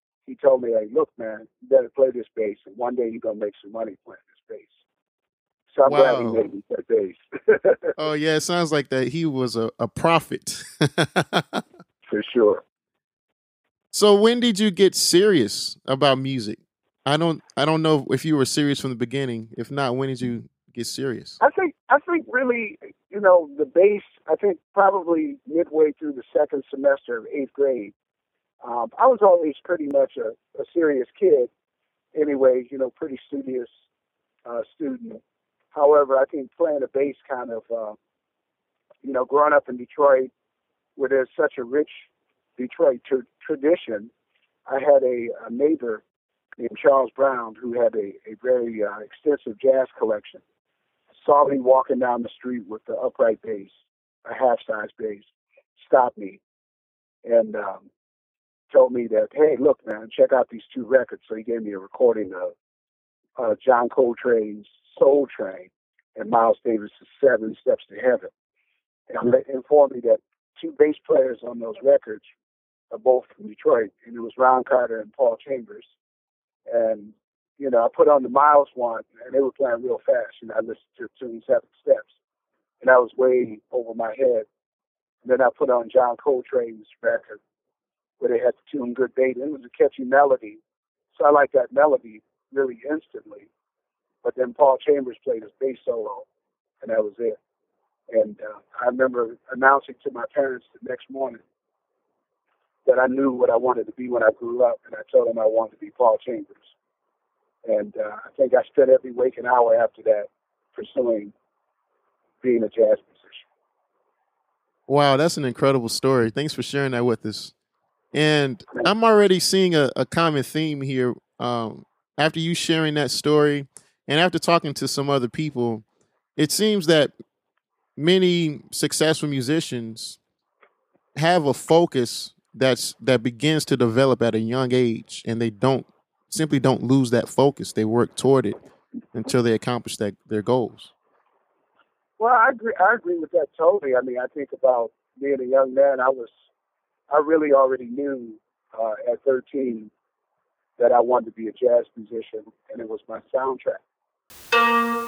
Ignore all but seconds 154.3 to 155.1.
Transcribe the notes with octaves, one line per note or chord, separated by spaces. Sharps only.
A#3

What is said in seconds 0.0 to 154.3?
he told me, "Hey, look, man, you better play this bass, and one day you're gonna make some money playing this bass." So I'm wow. glad he made me play bass. oh yeah, it sounds like that he was a, a prophet. For sure. So when did you get serious about music? I don't I don't know if you were serious from the beginning. If not, when did you get serious? I think I think really, you know, the bass. I think probably midway through the second semester of eighth grade. Um, I was always pretty much a, a serious kid, anyway. You know, pretty studious uh, student. However, I think playing the bass kind of, uh, you know, growing up in Detroit, where there's such a rich Detroit t- tradition, I had a, a neighbor named Charles Brown who had a, a very uh, extensive jazz collection. Saw me walking down the street with the upright bass, a half size bass, stopped me and um, told me that, hey, look, man, check out these two records. So he gave me a recording of uh, John Coltrane's Soultrane and Miles Davis's Seven Steps to Heaven. And informed me that two bass players on those records are both from Detroit, and it was Ron Carter and Paul Chambers. And you know, I put on the Miles one, and they were playing real fast. And I listened to Tune Seven Steps, and that was way over my head. And then I put on John Coltrane's record, where they had the tune Good Bait, it was a catchy melody. So I liked that melody really instantly. But then Paul Chambers played his bass solo, and that was it. And uh, I remember announcing to my parents the next morning that I knew what I wanted to be when I grew up, and I told them I wanted to be Paul Chambers. And uh, I think I spent every waking hour after that pursuing being a jazz musician. Wow, that's an incredible story. Thanks for sharing that with us. And I'm already seeing a, a common theme here. Um, after you sharing that story, and after talking to some other people, it seems that many successful musicians have a focus that's that begins to develop at a young age and they don't simply don't lose that focus. They work toward it until they accomplish that their goals. Well, I agree. I agree with that totally. I mean, I think about being a young man. I was, I really already knew uh, at 13 that I wanted to be a jazz musician, and it was my soundtrack.